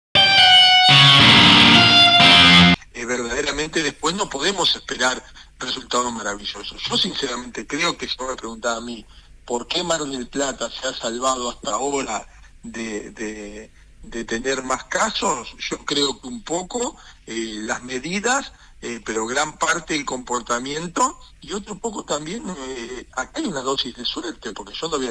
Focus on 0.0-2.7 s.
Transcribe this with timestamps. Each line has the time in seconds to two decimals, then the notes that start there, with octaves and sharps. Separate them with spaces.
0.17 G5
0.39 F#5
0.90 C#3
1.20 G2 A#2
1.75 F5
2.21 F2 C4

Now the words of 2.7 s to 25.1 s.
verdaderamente después no podemos esperar resultados maravillosos. Yo sinceramente creo que si me preguntaba a mí, ¿por qué Mar del Plata se ha salvado hasta ahora de, de- de tener más casos? Yo creo que un poco eh, las medidas, eh, pero gran parte el comportamiento y otro poco también, eh, acá hay una dosis de suerte, porque yo no voy a